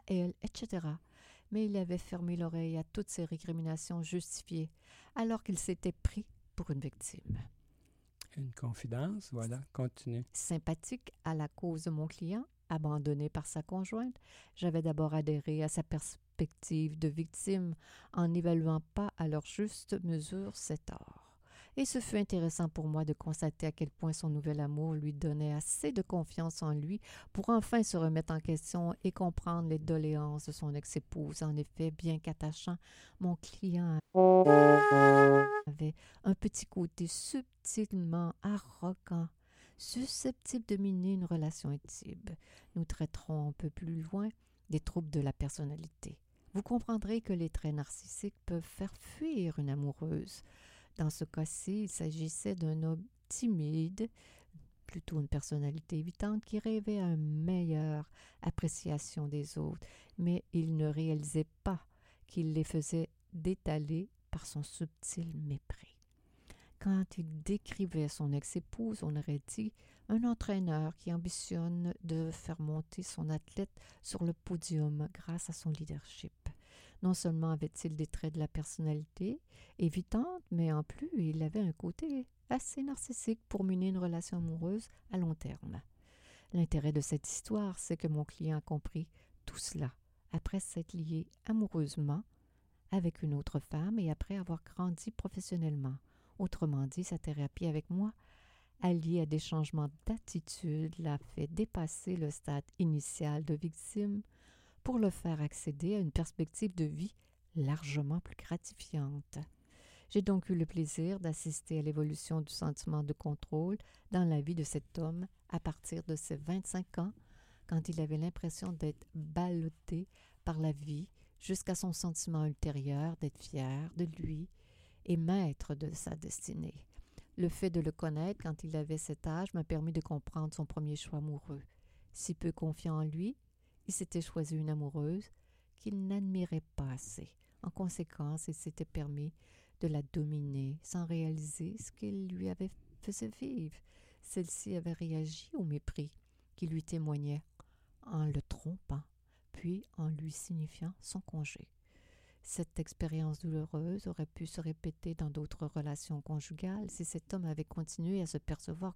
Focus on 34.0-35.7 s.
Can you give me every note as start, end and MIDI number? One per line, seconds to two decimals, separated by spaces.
34.16 34.44 54
34.45 34.75 50
34.45 35.57 68
34.92 35.40 49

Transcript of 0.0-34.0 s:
elle, etc. Mais il avait fermé l'oreille à toutes ces récriminations justifiées, alors qu'il s'était pris pour une victime. Une confidence, voilà, continue. Sympathique à la cause de mon client, abandonné par sa conjointe, j'avais d'abord adhéré à sa perspective de victime en n'évaluant pas à leur juste mesure cet tort. Et ce fut intéressant pour moi de constater à quel point son nouvel amour lui donnait assez de confiance en lui pour enfin se remettre en question et comprendre les doléances de son ex-épouse. En effet, bien qu'attachant, mon client